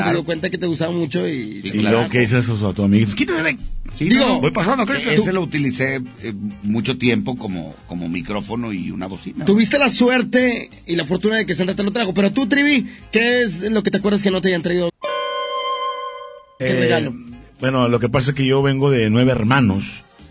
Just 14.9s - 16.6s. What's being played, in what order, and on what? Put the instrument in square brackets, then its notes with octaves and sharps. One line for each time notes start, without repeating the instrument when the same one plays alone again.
[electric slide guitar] B4 C#5 D5 [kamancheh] C6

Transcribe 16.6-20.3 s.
¿Qué Eh, regalo? Bueno, lo que pasa es que yo vengo de nueve hermanos.